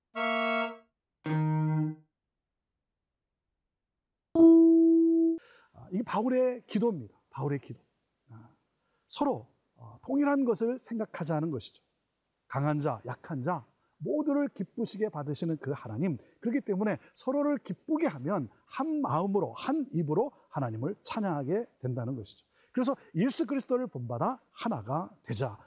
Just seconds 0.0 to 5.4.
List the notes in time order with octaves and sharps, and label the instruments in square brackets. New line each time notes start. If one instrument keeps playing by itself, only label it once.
[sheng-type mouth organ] A#3 E5 C#6 F6
[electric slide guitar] D#3
[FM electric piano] E4